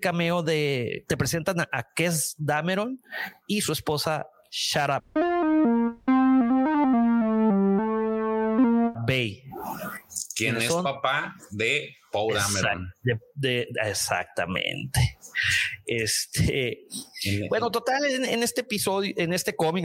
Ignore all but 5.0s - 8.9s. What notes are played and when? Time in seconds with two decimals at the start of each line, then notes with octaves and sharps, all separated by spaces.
5.16 D#4
5.21 F4
5.42 D#4
5.65 A#3
6.08 C4
6.41 A#3
6.50 C4
6.66 D#4
6.74 D4
6.84 C4
6.93 A#3
7.21 A3
7.50 G3
7.78 A3
8.58 C4
8.64 A#3